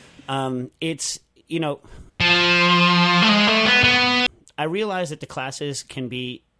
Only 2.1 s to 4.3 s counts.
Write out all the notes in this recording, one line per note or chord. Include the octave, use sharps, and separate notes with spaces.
F3
A3
G#3
A3
B3
B3